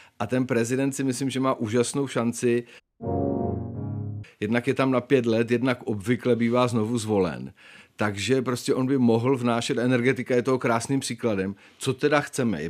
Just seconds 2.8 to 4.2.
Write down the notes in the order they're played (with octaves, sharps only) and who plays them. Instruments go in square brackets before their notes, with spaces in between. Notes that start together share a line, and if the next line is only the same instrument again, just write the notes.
[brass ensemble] C#2 C#3 F#3 A#3 [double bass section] F#2 A#2
[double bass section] F#2 A#2
G#2 C#3